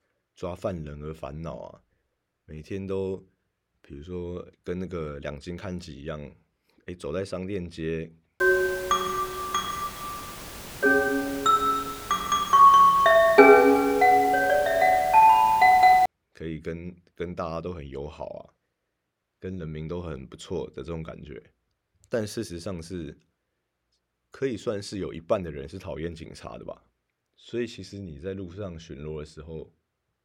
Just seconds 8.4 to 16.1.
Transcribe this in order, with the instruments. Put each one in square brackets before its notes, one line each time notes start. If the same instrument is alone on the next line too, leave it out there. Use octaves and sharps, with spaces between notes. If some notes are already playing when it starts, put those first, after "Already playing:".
Already playing: [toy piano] F#4 C#5
D6
D6
C#4 G#4 C#5
E6
D6
D6
C#6
C#6
E5
C#4 G#4 B4 G#5
F#5
C#5
D5
E5
F#5
A5
B5
F#5
F#5